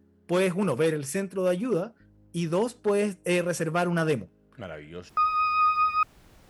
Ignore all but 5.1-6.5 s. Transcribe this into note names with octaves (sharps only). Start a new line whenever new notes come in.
D#6